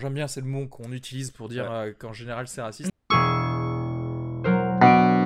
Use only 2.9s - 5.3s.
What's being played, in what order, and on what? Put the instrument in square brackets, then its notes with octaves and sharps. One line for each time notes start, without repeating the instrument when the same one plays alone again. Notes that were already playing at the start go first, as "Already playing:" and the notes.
[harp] E1 G#4 E6 [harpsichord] C#6
[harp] F#3 A#4 C5
[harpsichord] B2 [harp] D4 D7